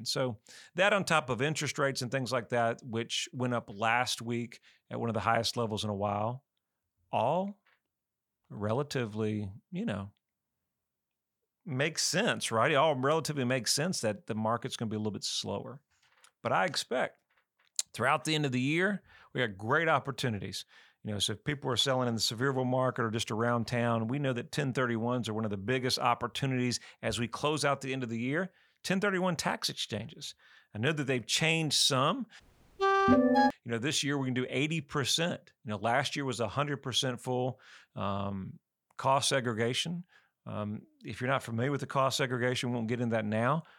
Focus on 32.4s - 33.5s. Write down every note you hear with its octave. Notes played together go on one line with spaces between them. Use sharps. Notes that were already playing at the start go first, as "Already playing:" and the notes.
G4
B3 C4 D5
G#5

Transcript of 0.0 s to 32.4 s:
So that on top of interest rates and things like that, which went up last week at one of the highest levels in a while, all relatively, you know, makes sense, right? It all relatively makes sense that the market's going to be a little bit slower. But I expect throughout the end of the year, we got great opportunities. You know, so if people are selling in the Sevierville market or just around town, we know that 1031s are one of the biggest opportunities as we close out the end of the year. 1031 tax exchanges. I know that they've changed some.